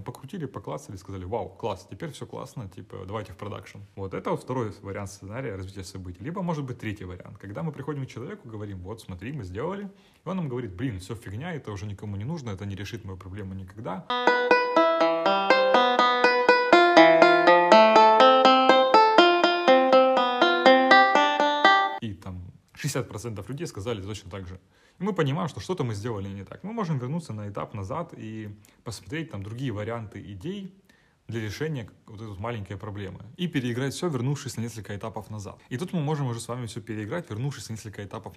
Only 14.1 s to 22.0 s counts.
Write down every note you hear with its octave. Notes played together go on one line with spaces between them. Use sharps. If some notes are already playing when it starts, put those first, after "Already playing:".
Already playing: B3
B4
B4
E4
E3
G3
C5
B3
B3
B4
B4
F4
E3
F4
F3
A3
A4
C4
C4
C5
A4
F4
F4
C4
C4
B3
F4
C4
G4
D4
D4
G4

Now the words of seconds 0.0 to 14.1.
покрутили, поклассали, сказали, вау, класс, теперь все классно, типа, давайте в продакшн. Вот это вот второй вариант сценария развития событий. Либо, может быть, третий вариант. Когда мы приходим к человеку, говорим, вот, смотри, мы сделали, и он нам говорит, блин, все фигня, это уже никому не нужно, это не решит мою проблему никогда.